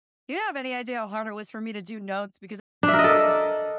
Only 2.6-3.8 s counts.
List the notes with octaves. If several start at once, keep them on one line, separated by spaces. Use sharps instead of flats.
D4
E5
A#4
D#5
A4